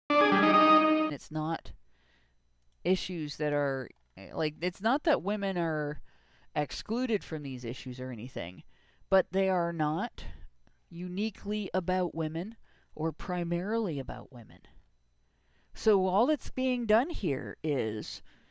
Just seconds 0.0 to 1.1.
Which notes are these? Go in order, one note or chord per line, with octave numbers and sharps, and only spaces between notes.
D4
G#4
G3
D#4
D#4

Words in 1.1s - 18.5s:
it's not issues that are like it's not that women are excluded from these issues or anything but they are not uniquely about women or primarily about women so all that's being done here is